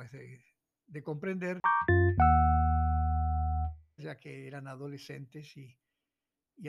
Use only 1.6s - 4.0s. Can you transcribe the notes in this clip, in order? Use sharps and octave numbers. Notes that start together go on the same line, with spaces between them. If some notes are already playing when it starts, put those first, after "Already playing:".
A#5 C#6 D6 G6
F#2 F4 A6
D#2 F#5 E6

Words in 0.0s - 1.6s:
es de, comprender,